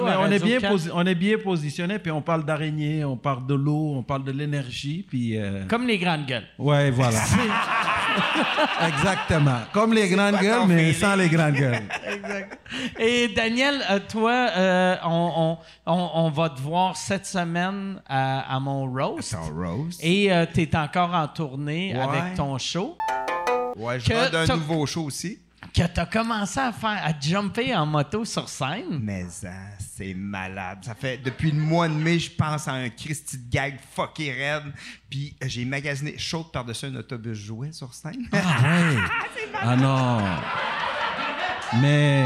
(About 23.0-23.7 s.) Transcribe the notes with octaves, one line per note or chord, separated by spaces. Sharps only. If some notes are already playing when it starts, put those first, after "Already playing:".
Already playing: A5
C3
F3
B3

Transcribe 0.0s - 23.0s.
Mais on, est bien on est bien positionné, puis on parle d'araignée, on parle de l'eau, on parle de l'énergie, puis... euh, Comme les grandes gueules. Ouais, voilà. Exactement. Comme les grandes gueules, mais feeling? sans les grandes gueules. Et Daniel, euh, toi, euh, on, on, on, on va te voir cette semaine à, à mon roast. Ton Rose. Et tu es encore en tournée Ouais. avec ton show.